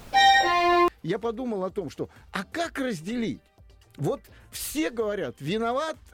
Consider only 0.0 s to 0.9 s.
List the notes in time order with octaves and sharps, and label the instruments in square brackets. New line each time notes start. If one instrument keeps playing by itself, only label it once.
[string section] G5 A#6
F4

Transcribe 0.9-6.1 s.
я подумал о том, что а как разделить? Вот все говорят, виноват